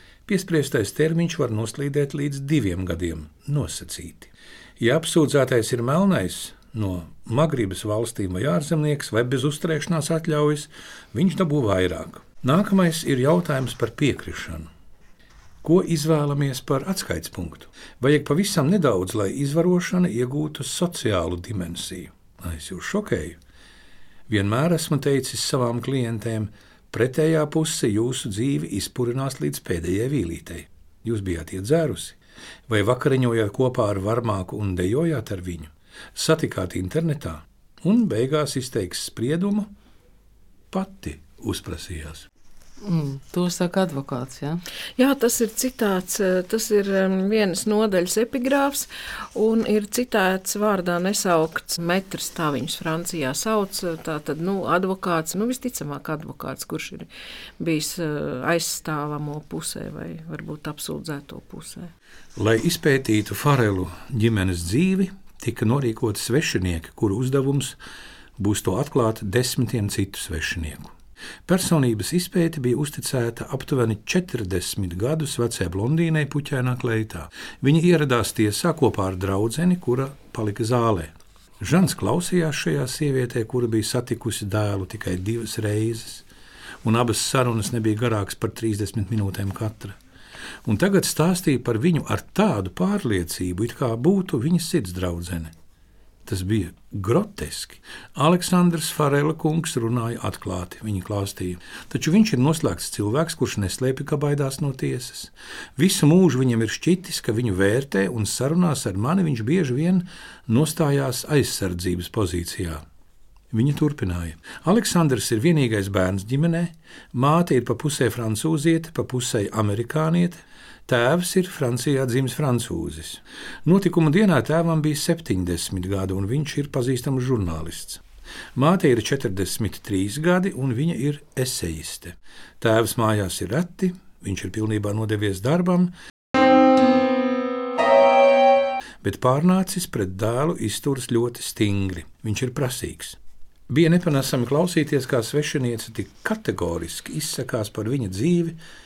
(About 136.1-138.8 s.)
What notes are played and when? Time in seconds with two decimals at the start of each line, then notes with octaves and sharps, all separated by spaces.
136.34 C4 D#4
136.77 B3
137.78 C#5 D#5 E5 G5 A#5